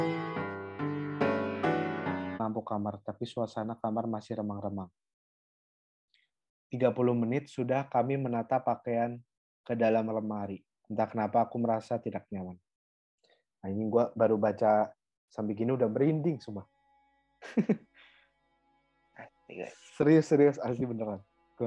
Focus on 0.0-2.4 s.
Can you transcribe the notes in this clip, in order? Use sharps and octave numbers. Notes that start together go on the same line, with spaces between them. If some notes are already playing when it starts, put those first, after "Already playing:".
Already playing: A2 E3
G2
D3
G2 A3 C#4
E3 D4 F#4
F#2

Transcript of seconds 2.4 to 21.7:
lampu kamar, tapi suasana kamar masih remang-remang. 30 menit sudah kami menata pakaian ke dalam lemari. Entah kenapa aku merasa tidak nyaman. Nah, ini gue baru baca sampai gini udah merinding semua. serius, serius, asli beneran. Gue